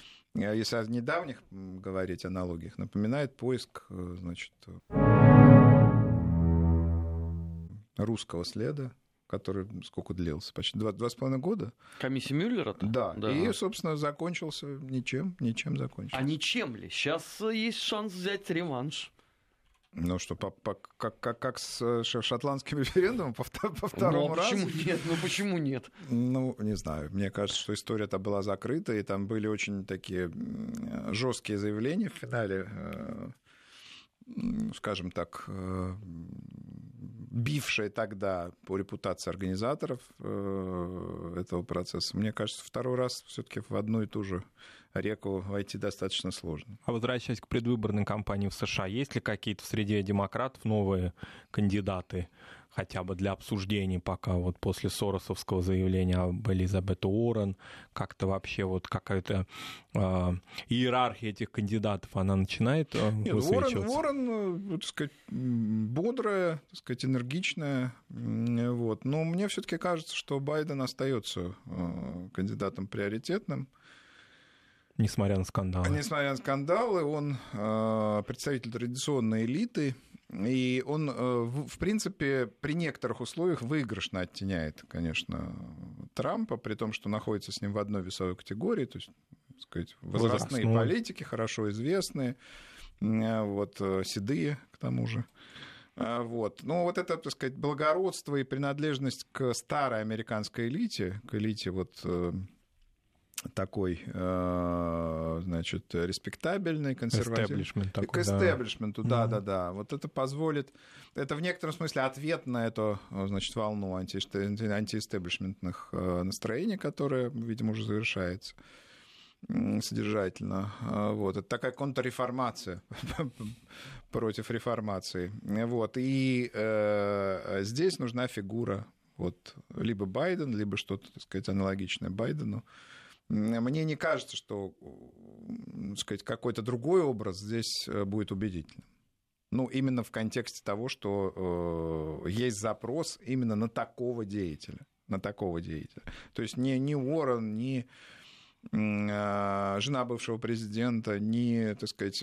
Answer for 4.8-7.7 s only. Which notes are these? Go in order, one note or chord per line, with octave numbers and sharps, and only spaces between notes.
A1 A#2 D3 G#3 B3 C#4
E2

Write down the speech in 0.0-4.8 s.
если о недавних говорить аналогиях, напоминает поиск, значит,